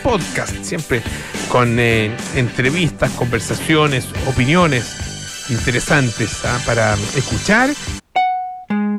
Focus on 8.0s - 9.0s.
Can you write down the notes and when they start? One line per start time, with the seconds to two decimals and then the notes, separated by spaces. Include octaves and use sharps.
8.16 F#5
8.70 G#3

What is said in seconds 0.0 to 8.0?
podcasts, siempre con eh, entrevistas, conversaciones, opiniones interesantes ¿ah? para escuchar